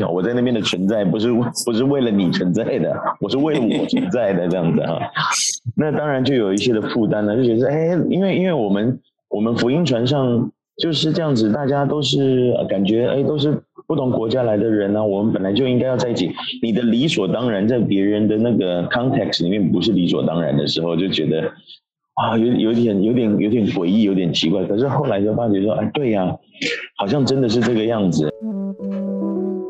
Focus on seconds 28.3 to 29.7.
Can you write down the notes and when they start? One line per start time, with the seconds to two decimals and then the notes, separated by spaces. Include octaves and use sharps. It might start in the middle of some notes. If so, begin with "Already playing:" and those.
Already playing: A4 C#5
28.41 A3
28.51 G3
28.79 G3 B4
28.93 C#5
29.07 B4
29.21 E4
29.36 F#4